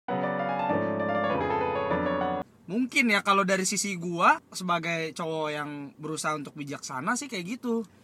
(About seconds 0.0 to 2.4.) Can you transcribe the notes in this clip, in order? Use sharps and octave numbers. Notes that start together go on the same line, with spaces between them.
C#3 F#3 B3 F#5
D5
F5
G#5
A5
G#2 F3 A3 C#4 D5
D5
F5
D5
C#5
F2 C#3 F3 A3 B4
G#4
A4
B4
C#5
F2 D3 F#3 B3 D5
C#5
F#5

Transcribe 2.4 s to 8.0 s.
Mungkin ya kalau dari sisi gua sebagai cowok yang berusaha untuk bijaksana sih kayak gitu.